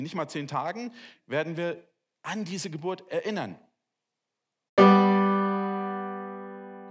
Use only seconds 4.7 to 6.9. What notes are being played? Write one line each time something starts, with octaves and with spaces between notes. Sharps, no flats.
G3 B3 D5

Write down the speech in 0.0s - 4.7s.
nicht mal zehn Tagen werden wir an diese Geburt erinnern.